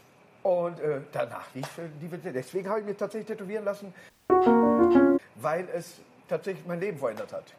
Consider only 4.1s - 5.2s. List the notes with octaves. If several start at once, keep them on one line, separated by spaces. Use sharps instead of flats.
F#4
A#3
D4
F4
C#4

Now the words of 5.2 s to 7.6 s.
weil es tatsächlich mein Leben verändert hat.